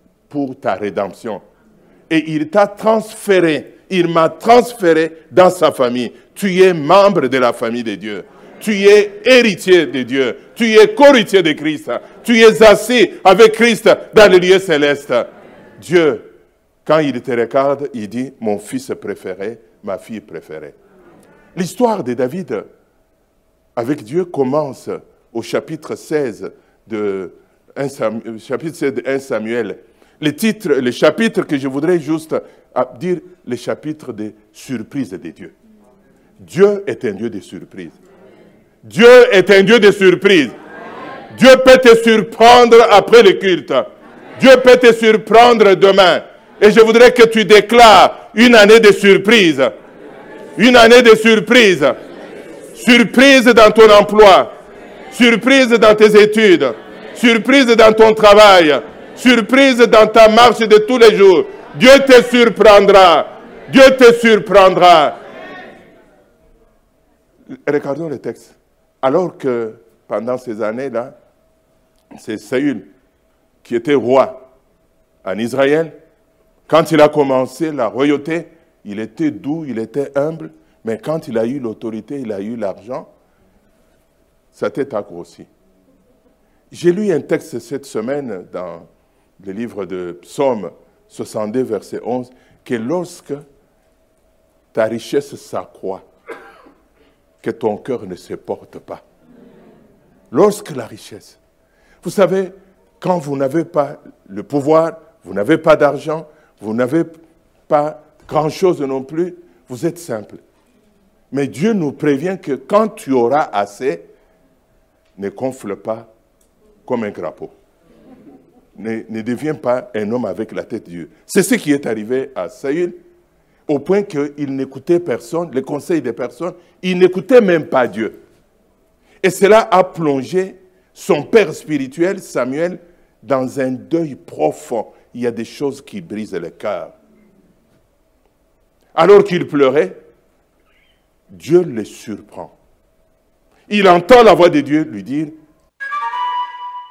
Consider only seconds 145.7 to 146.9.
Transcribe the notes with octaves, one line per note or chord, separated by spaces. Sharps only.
G#6
D6
A#5
B5